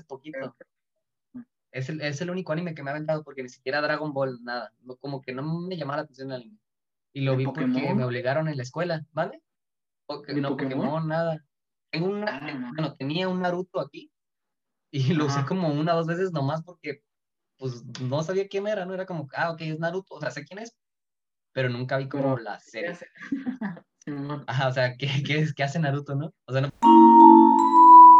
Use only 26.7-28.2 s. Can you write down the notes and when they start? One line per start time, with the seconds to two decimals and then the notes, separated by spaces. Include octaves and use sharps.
26.82 A#3 C#4 E4 A#5
27.20 A5
27.59 B5
27.76 B5